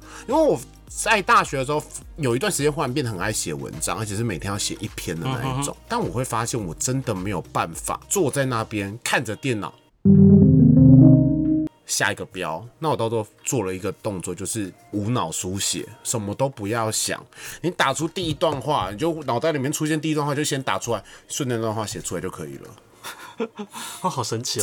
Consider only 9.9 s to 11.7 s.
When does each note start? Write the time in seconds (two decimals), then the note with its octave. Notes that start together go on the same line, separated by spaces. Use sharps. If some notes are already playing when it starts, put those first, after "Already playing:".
10.05 G2 D#3 G3
10.18 G3
10.30 G#3
10.41 F2 C3 D#3 C4
10.59 A#3
10.77 C2 C3 D#3 C4
10.88 C#4
11.01 D#4